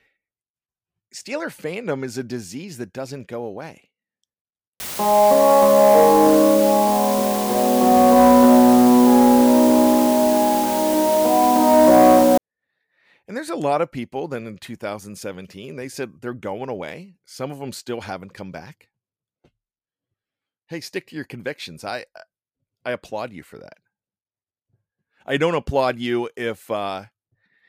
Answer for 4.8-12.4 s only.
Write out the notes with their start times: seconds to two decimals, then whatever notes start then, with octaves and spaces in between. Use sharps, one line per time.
4.99 G#3
5.31 C#4
5.62 G#3
5.93 D#3
6.25 C#4
6.55 G#3
6.87 B3
7.18 B2
7.49 B2
7.81 F#3
8.12 B3
8.43 B2
8.74 B4
9.06 G#4
9.37 D#4
9.68 G#3
9.99 D#4
10.31 G#4
10.62 D#4
10.93 D#4
11.25 B3
11.56 D#4
11.87 F#3
12.18 F#3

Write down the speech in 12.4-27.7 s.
And there's a lot of people then in 2017, they said they're going away. Some of them still haven't come back. Hey, stick to your convictions. I I applaud you for that. I don't applaud you if uh